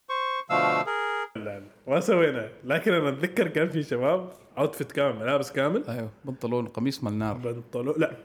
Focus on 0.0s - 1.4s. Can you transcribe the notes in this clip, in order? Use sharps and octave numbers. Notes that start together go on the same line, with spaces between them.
C5 C#6
B2 D3 F3 A3 F5 E6
G#4 A#4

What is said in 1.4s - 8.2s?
لا لا. ما سوينا. لكن أنا أتذكر كان في شباب outfit كامل ملابس كامل. أيوه بنطلون قميص مال نار. بنطلون. لا